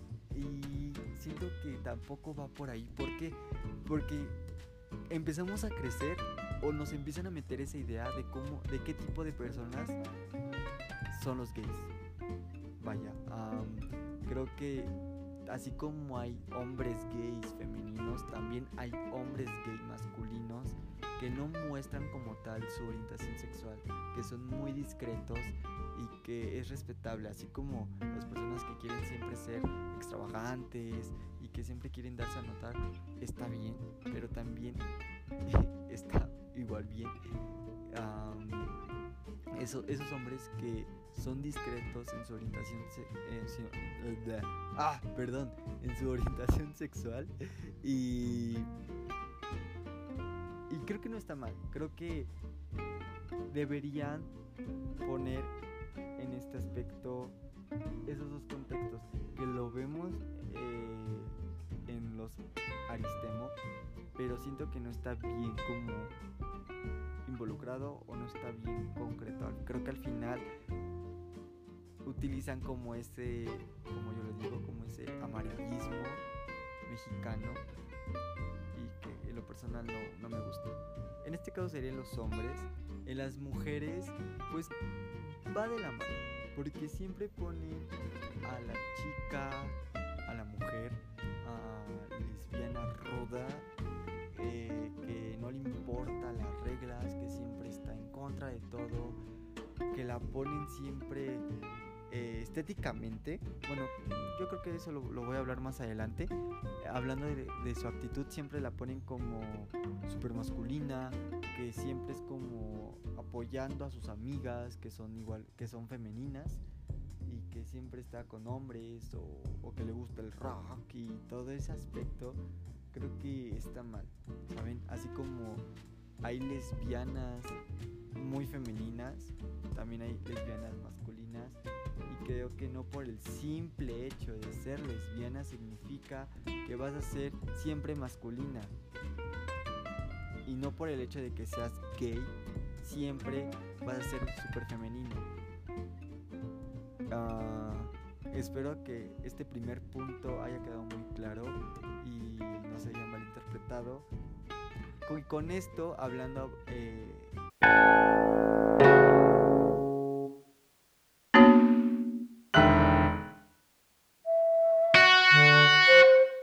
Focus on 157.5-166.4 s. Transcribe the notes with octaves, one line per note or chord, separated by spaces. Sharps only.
A1 F#5 G#5 A5
C#3 F#4
A#3 B3 D4 F#4 C#5
E1 D3 D#3 E5 F#6 F#7
E5
F#4
D3
C5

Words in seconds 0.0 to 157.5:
Y siento que tampoco va por ahí. ¿Por qué? Porque empezamos a crecer o nos empiezan a meter esa idea de cómo, de qué tipo de personas son los gays. Vaya, creo que así como hay hombres gays femeninos, también hay hombres gay masculinos que no muestran como tal su orientación sexual, que son muy discretos y que es respetable, así como las personas que quieren siempre ser extravagantes y que siempre quieren darse a notar, está bien, pero también está igual bien. esos hombres que son discretos en su orientación ah, perdón, en su orientación sexual y y creo que no está mal. Creo que deberían poner en este aspecto esos dos contextos que lo vemos eh, en los Aristemo, pero siento que no está bien como involucrado o no está bien concreto. Creo que al final utilizan como ese, como yo les digo, como ese amarillismo mexicano y que en lo personal no, no me gusta. En este caso serían los hombres. En las mujeres, pues va de la mano, porque siempre ponen a la chica, a la mujer, a lesbiana roda, eh, que no le importa las reglas, que siempre está en contra de todo, que la ponen siempre eh, estéticamente, bueno, yo creo que eso lo, voy a hablar más adelante. Hablando de, su actitud, siempre la ponen como súper masculina, que siempre es como apoyando a sus amigas, que son igual, que son femeninas y que siempre está con hombres o, o que le gusta el rock y todo ese aspecto, creo que está mal, ¿saben? Así como hay lesbianas muy femeninas, también hay lesbianas masculinas creo que no por el simple hecho de ser lesbiana significa que vas a ser siempre masculina y no por el hecho de que seas gay siempre vas a ser súper femenino. Ah, espero que este primer punto haya quedado muy claro y no se haya malinterpretado. Y con esto, hablando eh,